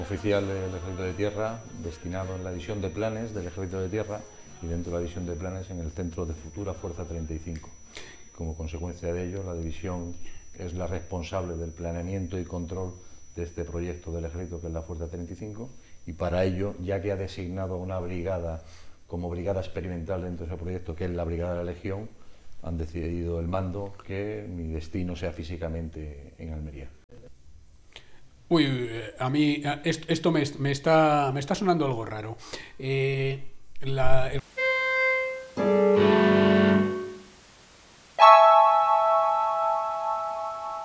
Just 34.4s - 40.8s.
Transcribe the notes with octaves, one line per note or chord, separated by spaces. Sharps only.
C5
G3 G#4 A4 D5
G2 A3 F#4
E5 G#5 A5 C#6 E6